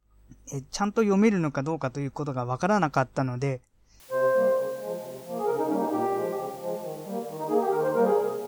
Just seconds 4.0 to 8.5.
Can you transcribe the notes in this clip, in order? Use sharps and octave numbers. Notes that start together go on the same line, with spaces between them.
C3 C5
G3 A#3
C#3
F3 G#3
C3
F3 A#3
G#4
C#3 A#4
D#4
G3 A#3 C#4
D#4
A#2 G4
F3 G#3
C#3
F3 G#3
D#3
G3 A#3
D#3
D#4
A#3 G#4
G4
D#3 A#4
C5
G3 A#3 A#4
G#4
C3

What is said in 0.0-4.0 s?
ちゃんと読めるのかどうかということがわからなかったので、